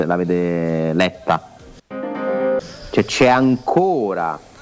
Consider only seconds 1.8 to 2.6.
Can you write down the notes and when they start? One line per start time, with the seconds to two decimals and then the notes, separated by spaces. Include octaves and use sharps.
1.91 G#3 C4
2.03 A#3 D4
2.15 G#3 C4
2.27 G3 A#3
2.40 G#3 C4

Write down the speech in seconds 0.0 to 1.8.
l'avete letta,